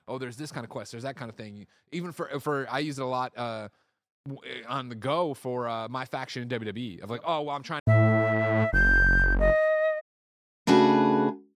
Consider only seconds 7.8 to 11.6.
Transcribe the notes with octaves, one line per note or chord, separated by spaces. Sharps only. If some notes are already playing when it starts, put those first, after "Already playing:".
A2 E5
F#1 G6
D#5
C#3 A3 D4 F#4 G#4 B4